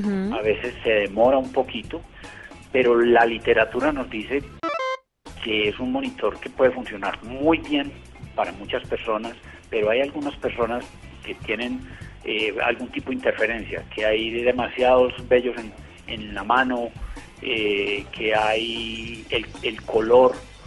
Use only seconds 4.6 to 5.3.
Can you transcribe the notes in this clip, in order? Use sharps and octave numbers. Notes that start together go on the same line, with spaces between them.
E4
D5
E5
C5